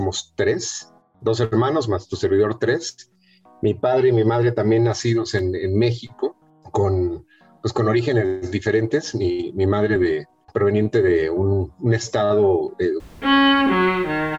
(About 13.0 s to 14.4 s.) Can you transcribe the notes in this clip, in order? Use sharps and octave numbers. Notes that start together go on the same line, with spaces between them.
C#4
F#3
D#3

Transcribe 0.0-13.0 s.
somos tres, dos hermanos más tu servidor tres. Mi padre y mi madre también nacidos en, México, con, pues con orígenes diferentes. Mi, mi madre de, proveniente de un, un estado eh,